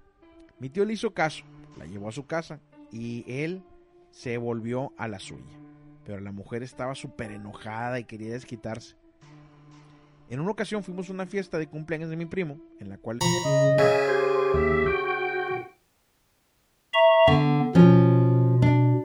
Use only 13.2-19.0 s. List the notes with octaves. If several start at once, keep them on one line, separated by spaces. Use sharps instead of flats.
F3 A#5 B5 C#6 A#6
C#3 D#5
C#3 E5 G#5
G4 C5 G#5
D#2 E5
F#4 G5
E5 A#5 C#6
D3 B3
B2 F3 C#4
D4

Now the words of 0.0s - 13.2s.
Mi tío le hizo caso, la llevó a su casa y él se volvió a la suya. Pero la mujer estaba súper enojada y quería desquitarse. En una ocasión fuimos a una fiesta de cumpleaños de mi primo, en la cual